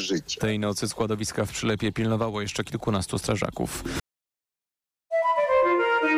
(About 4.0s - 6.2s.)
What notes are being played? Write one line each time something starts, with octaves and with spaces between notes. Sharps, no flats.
E5
B5
D5
C5
F4
A#4
D#4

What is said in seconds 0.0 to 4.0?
życia. Tej nocy składowiska w Przylepie pilnowało jeszcze kilkunastu strażaków.